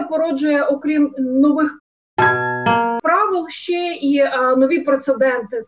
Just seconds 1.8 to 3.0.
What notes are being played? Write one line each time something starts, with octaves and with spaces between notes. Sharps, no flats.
B2 A5 G#6
A#3